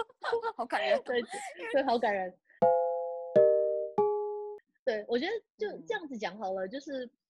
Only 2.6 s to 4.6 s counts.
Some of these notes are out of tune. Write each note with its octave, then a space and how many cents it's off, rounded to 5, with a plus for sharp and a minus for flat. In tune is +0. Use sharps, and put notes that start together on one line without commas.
C5 -35 F5 -35 G#5 +0
G4 +0 A#4 +0 D#5 -35
G#4 +0 G#5 +25